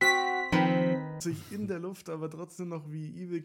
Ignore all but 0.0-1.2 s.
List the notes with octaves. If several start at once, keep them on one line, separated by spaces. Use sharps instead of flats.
C4 F#4 B6
D#3 F3 C4 B4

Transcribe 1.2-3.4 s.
sich in der Luft aber trotzdem noch wie Evil